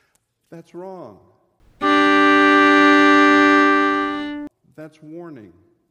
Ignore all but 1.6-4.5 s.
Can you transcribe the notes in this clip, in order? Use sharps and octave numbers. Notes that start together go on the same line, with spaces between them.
D4 G4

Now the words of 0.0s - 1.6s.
That's wrong.